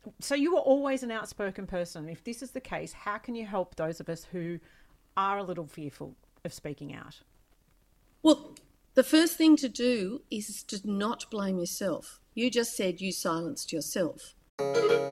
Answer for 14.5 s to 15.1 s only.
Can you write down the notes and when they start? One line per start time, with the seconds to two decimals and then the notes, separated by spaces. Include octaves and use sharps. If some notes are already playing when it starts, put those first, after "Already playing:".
14.59 C#3
14.74 E4 A#4
14.82 G#4
14.89 C#3 A#4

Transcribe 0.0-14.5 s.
so you were always an outspoken person. If this is the case, how can you help those of us who are a little fearful of speaking out? Well, the first thing to do is to not blame yourself. You just said you silenced yourself.